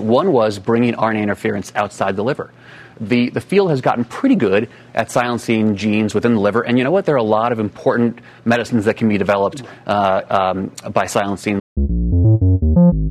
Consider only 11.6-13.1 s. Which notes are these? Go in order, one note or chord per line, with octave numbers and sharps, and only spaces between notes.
C#2
A#1
F2
A2
F#2
D#2
F3
G#1